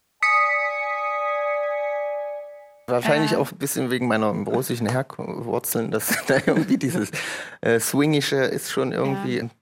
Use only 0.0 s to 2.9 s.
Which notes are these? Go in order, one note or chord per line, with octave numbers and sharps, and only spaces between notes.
D5 G#5 D#6 B6 C#7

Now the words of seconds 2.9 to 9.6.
Wahrscheinlich Ja. auch ein bisschen wegen meiner russischen Herwurzeln, dass da irgendwie dieses äh, Swingische ist schon irgendwie.